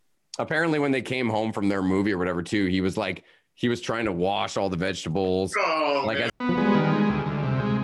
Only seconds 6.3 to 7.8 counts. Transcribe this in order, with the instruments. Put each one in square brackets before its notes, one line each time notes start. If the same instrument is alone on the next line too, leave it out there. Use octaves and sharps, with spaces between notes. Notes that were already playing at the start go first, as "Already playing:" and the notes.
[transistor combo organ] B3
[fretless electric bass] F3
[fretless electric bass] G3 [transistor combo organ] G#3
[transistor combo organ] D#3
G#3
D2
D2
C3
G#3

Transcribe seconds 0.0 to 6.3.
Apparently, when they came home from their movie or whatever, too, he was like, he was trying to wash all the vegetables, Oh, like man.